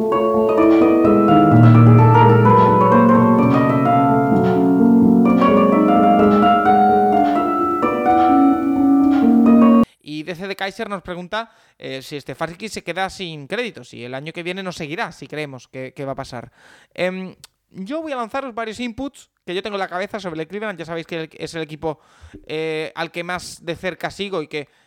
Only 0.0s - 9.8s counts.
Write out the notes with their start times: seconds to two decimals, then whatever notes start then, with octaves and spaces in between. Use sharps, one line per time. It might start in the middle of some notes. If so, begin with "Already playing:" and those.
Already playing: A3 F4
0.11 F4 C#5
0.34 A3
0.49 D#5
0.57 E4 D5
0.81 B3 D#5
1.04 G#3 E5
1.28 D#3 F5
1.51 A#2 E5
1.63 E5
1.74 A#2 D5
1.86 G#4
1.98 A#2 A4
2.14 A#4
2.21 G#3
2.29 A4
2.45 F#3 B4
2.68 F#3
2.81 C#5
2.91 A#3 C5
3.09 C5
3.15 B2 C#5
3.38 C#3 D5
3.54 D#5
3.62 C#3
3.69 E5
3.85 C#3 F5
4.08 A3
4.32 F#3
4.55 C#4
4.79 A#3
5.02 F#3
5.25 C4 D5
5.41 C#5
5.48 G#3
5.57 D5
5.72 D#4 E5
5.88 F5
5.96 G#3
6.03 F5
6.19 G#3 E5
6.42 G#3 F5
6.65 G#3 F#5
6.89 G#3
7.12 D4 F5
7.35 F4 E5
7.59 F4
7.82 B3 D5
8.05 E4 F#5
8.29 C#4
8.53 C#4
8.76 C#4
9.00 D#4
9.22 A#3
9.46 A#3 D#5
9.61 C#5